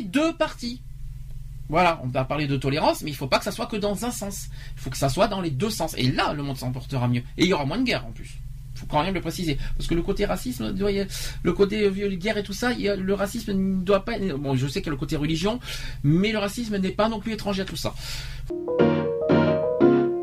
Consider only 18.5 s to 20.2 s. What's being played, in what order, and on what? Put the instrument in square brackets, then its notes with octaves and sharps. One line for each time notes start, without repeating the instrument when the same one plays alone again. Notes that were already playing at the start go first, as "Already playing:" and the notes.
Already playing: [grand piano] D#4 F4
B4
[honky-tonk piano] F#2 D#3 A#3 F4 A#4 [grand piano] C#5
[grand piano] A#4
D#5
[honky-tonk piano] F#2 D#3 A#3 F4 A#4 [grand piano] C#5
[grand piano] D#5
B4
[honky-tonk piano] C#3 G#3 B3 [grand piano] F4